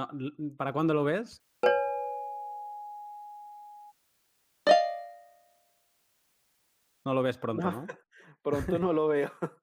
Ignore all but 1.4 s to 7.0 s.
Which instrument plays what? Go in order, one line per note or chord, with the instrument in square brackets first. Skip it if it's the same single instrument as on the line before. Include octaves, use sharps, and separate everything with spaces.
[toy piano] B4 C#5 [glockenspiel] G#5
[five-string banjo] D5 D#5 F5